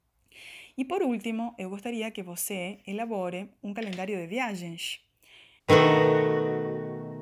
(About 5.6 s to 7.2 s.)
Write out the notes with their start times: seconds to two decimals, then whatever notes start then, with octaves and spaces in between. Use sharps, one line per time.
5.68 B2 D#3 A3 B3 F#4